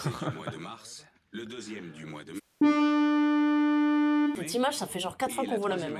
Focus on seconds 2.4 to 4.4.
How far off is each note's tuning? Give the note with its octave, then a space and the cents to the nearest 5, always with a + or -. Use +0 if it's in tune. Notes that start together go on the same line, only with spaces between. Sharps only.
D4 +20